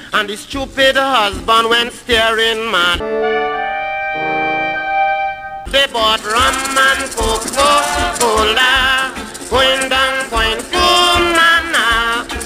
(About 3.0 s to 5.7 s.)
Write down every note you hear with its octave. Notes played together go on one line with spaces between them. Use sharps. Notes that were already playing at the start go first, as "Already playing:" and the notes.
Already playing: D3 A3 D4
D5 F#5
D#5 G5
C3 D#3 F#3 A3
D#5 G5